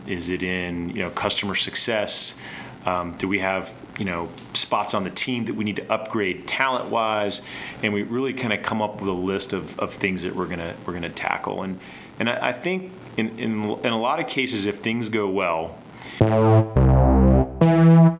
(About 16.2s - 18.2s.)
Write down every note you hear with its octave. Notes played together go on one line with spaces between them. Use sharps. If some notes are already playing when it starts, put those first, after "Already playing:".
A2
C2
E3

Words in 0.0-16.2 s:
Is it in you know customer success? Um, do we have you know spots on the team that we need to upgrade talent wise? And we really kind of come up with a list of, of things that we're gonna we're gonna tackle. And and I, I think in, in in a lot of cases, if things go well,